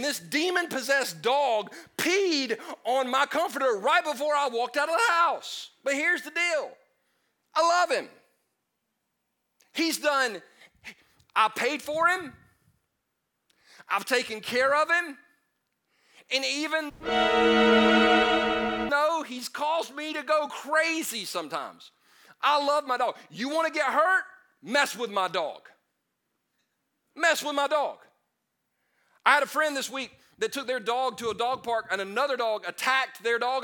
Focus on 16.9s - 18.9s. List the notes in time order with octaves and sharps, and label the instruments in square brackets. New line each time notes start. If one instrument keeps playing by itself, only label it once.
[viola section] A3 E4 A#4 D#5 E5 F#5